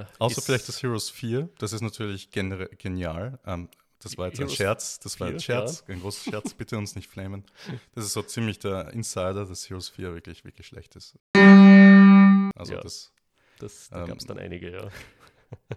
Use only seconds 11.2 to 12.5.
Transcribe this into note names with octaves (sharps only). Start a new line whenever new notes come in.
G3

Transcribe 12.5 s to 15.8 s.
Also ja, das, das da ähm, gab es dann einige, ja.